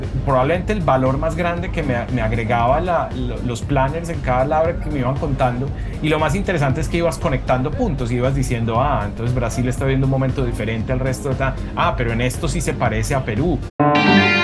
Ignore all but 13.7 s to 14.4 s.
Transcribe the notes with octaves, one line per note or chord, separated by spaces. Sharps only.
D3
G#2 G4
G2 G4
F4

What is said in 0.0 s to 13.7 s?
probablemente el valor más grande que me, me agregaba la, los planners en cada lado que me iban contando. Y lo más interesante es que ibas conectando puntos, ibas diciendo, ah, entonces Brasil está viendo un momento diferente al resto. De ah, pero en esto sí se parece a Perú.